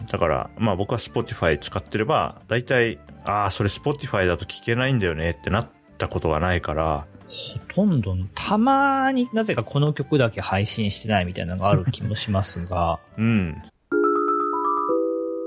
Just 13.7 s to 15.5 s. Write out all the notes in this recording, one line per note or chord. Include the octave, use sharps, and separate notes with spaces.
D4 F4 G#4 F6
E6
D#6
E6
D#6
B5
D6
D#6
E4 G4 B4